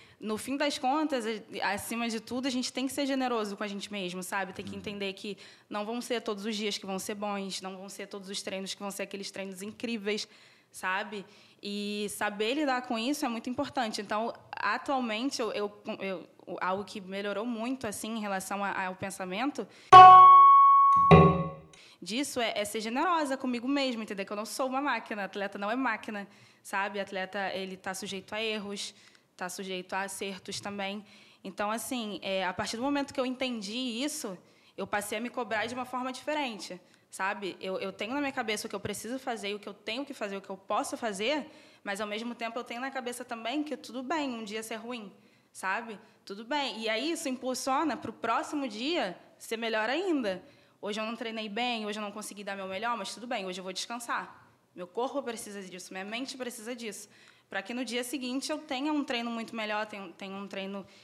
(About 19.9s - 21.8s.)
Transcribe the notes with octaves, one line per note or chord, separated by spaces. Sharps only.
F#4 F#5 C#6
D#2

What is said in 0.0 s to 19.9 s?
no fim das contas, acima de tudo, a gente tem que ser generoso com a gente mesmo, sabe? Tem que entender que não vão ser todos os dias que vão ser bons, não vão ser todos os treinos que vão ser aqueles treinos incríveis, sabe? E saber lidar com isso é muito importante. Então, atualmente, eu, eu, eu algo que melhorou muito assim em relação ao pensamento